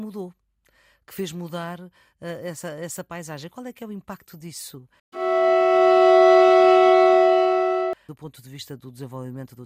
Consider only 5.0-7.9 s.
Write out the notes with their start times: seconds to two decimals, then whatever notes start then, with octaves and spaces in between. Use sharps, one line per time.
5.16 F#4 E5